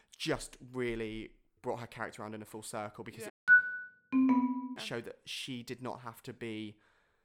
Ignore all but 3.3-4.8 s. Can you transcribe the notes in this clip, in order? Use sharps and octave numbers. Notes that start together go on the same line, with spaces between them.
F#6
C4
B3